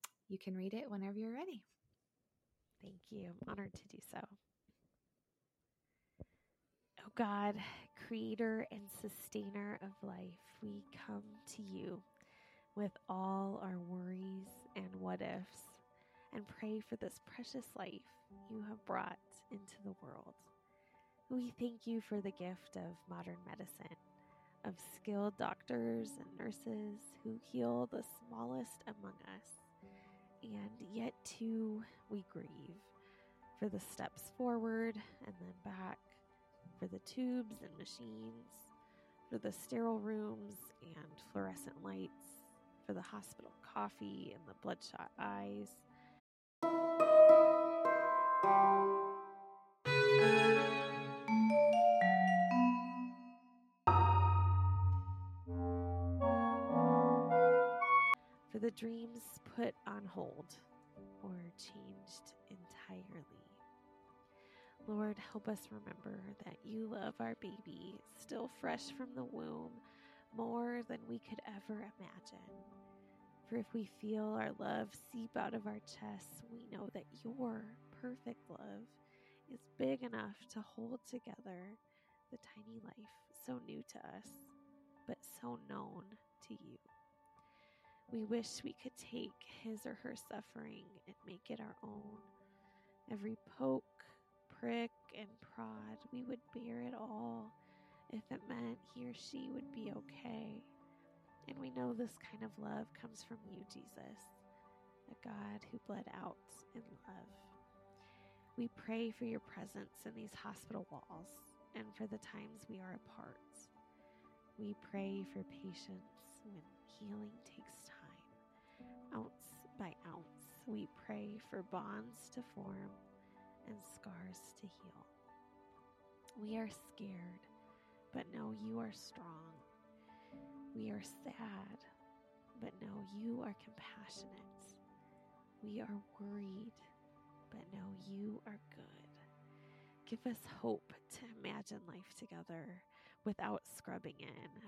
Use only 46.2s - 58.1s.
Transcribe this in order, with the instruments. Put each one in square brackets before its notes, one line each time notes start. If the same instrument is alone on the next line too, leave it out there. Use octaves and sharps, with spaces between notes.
[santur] E4
D#5
E4
C5
G3
[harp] C#3 [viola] B4
[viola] A3 G#5
C#4
[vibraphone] A3
D5
F5
F#3
F5
B3
[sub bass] F#2 [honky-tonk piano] A#5 D#6
[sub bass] F#2
[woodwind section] F2
A#3 C4 C#5
E3 A#3 B3 C#4 D5
B4 F5
C#6